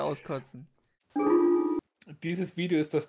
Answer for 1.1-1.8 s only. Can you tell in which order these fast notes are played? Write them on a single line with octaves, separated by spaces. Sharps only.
D4 G#4 A4 D#4 F4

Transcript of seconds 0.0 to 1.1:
auskotzen.